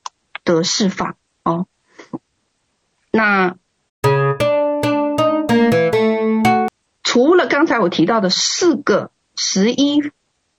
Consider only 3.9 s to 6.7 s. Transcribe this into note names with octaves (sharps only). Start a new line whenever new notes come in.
C#3
D4
D4
D#4
A#3
E3
A3
F#4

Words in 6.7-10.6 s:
除了刚才我提到的四个十一